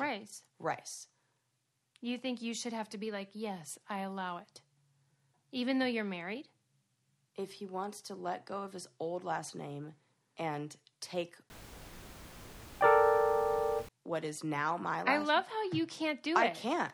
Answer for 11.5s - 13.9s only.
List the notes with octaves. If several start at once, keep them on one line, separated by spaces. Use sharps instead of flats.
A4 A#4 D5 G5